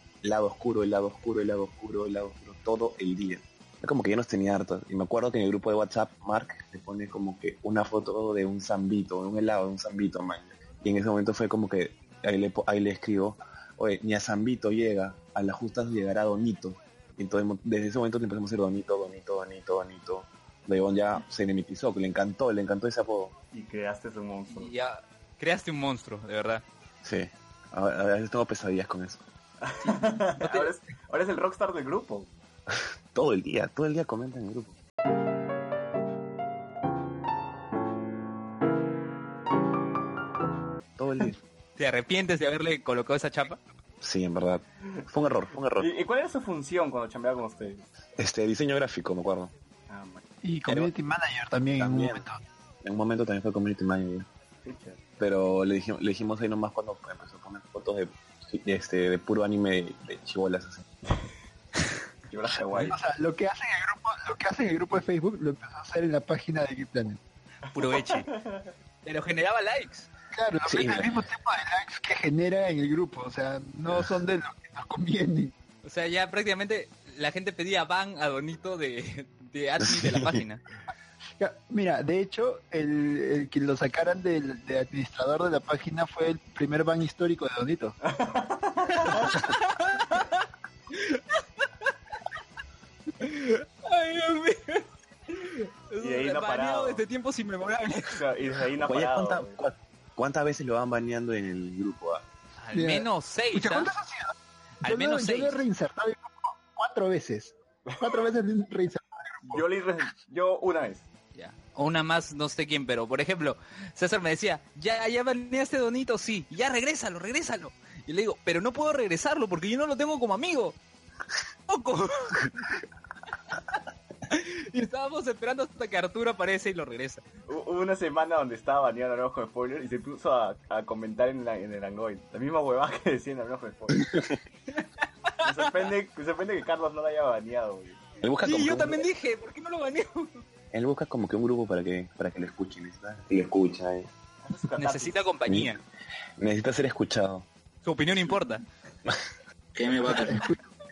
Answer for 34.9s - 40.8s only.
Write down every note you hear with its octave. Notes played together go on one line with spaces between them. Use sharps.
E5
C#3 G3 A#3 F5
E5
C#5
D5
C#3 G3 A#3 E5
F5
F5
E2 C#3 F3 G5
A#5
A5
A2 F3 A3 C#4
C#3 E3 A#3 E4
A#5
C#3 E3 G3 C#4 C#6
D6
D6
F6
D6
E2 C#3 E3 E6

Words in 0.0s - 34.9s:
lado oscuro, el lado oscuro, el lado oscuro, el lado oscuro, todo el día. Era como que ya nos tenía hartos. Y me acuerdo que en el grupo de WhatsApp, Mark le pone como que una foto de un zambito, de un helado, de un zambito, man. Y en ese momento fue como que ahí le, ahí le escribo, oye, ni a zambito llega, a las justas llegará Donito. Y entonces desde ese momento le empezamos a decir Donito, Donito, Donito, Donito. León ya se enemitizó, que le encantó, le encantó ese apodo. Y creaste ese monstruo. Y ya creaste un monstruo, de verdad. Sí. A, a veces tengo pesadillas con eso. ahora, es, ahora es el rockstar del grupo. Todo el día, todo el día comenta en el grupo.